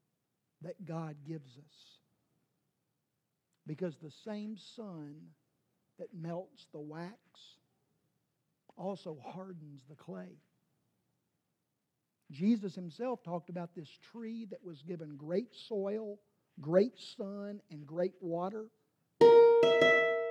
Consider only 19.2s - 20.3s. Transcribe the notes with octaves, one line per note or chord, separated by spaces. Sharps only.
A#4
E5
E5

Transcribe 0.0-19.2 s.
that God gives us. Because the same sun that melts the wax also hardens the clay. Jesus himself talked about this tree that was given great soil, great sun, and great water,